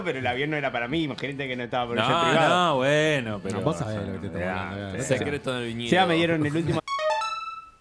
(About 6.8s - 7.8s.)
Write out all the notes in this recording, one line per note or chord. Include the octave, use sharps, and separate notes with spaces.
C#6
D#5
A5
E6